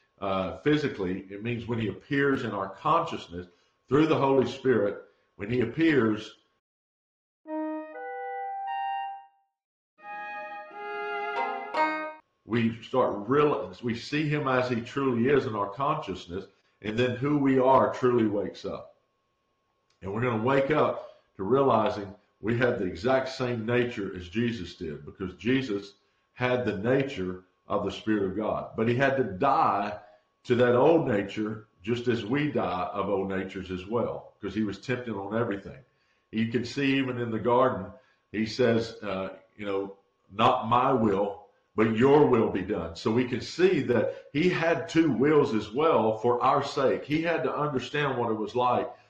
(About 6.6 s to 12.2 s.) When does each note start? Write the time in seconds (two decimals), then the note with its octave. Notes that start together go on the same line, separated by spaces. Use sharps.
7.47 D#4 D#5
7.94 B4 G5
8.67 A#5
10.02 D#5 G#5
10.70 G#4 F5
11.36 A#3 C4
11.74 F#3 D#4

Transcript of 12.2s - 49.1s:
we start realize we see him as he truly is in our consciousness, and then who we are truly wakes up. And we're going to wake up to realizing we have the exact same nature as Jesus did, because Jesus had the nature of the Spirit of God. But he had to die to that old nature just as we die of old natures as well, because he was tempted on everything. You can see even in the garden, he says, uh, you know, not my will, but your will be done. So we can see that he had two wills as well for our sake. He had to understand what it was like